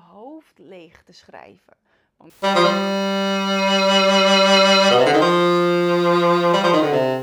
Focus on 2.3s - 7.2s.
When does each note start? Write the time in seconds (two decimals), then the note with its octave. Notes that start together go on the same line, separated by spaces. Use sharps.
2.43 G3
2.55 F3
2.64 G3
4.91 B2
4.98 C3
5.06 D3
5.13 D#3
5.21 F3
6.53 G3
6.63 F3
6.73 D#3
6.82 D3
6.92 C3